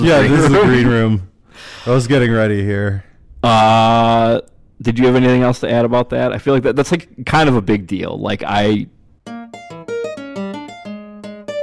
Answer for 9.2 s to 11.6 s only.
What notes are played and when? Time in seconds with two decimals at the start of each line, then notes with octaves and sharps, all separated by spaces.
9.27 A#3
9.54 F5
9.70 E3
9.88 A#4
10.04 D#5
10.17 C#4
10.36 G3
10.54 D4
10.68 F5
10.85 G#3
11.24 G#3
11.48 D5